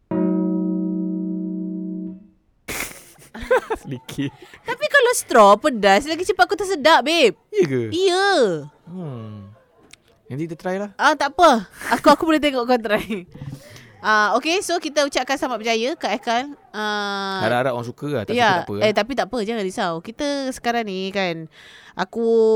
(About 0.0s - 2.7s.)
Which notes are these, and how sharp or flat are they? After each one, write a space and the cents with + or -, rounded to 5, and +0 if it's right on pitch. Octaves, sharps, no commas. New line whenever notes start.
F#3 +0 A3 -45 D#4 +40